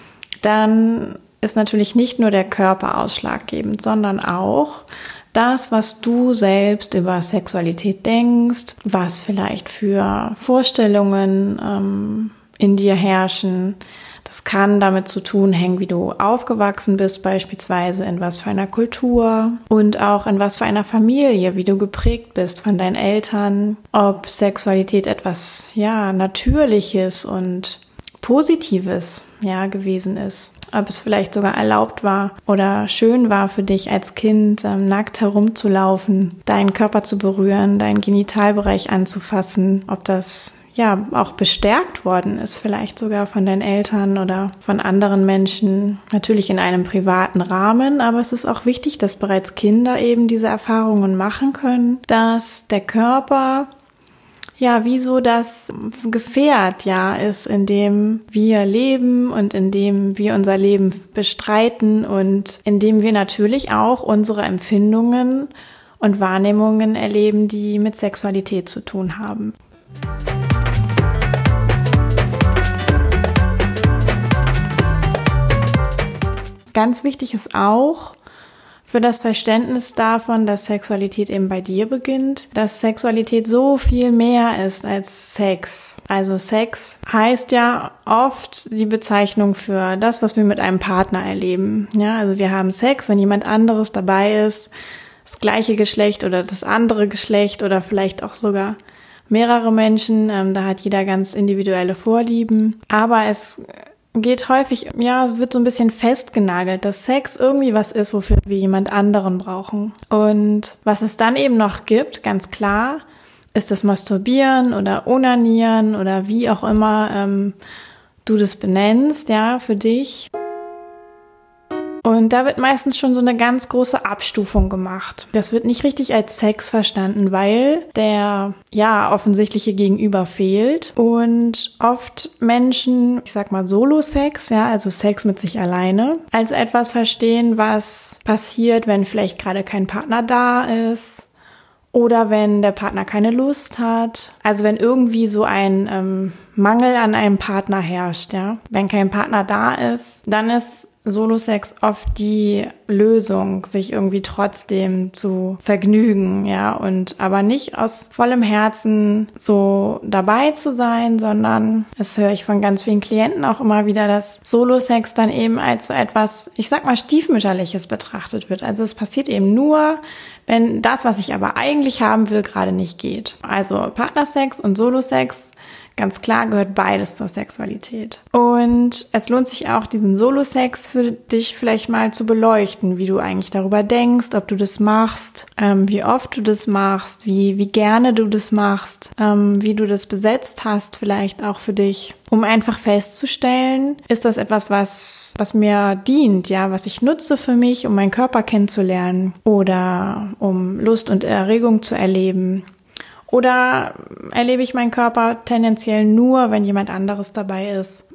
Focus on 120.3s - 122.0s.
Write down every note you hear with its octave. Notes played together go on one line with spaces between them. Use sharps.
F4 G#4
D#4 F#4